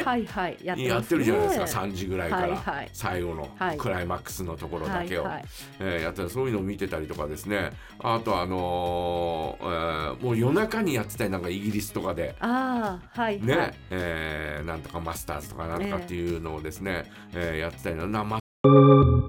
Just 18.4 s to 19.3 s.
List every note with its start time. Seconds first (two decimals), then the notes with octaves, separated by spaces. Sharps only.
18.64 C#3 C#4 G#4 C5 D6
19.03 E2 B2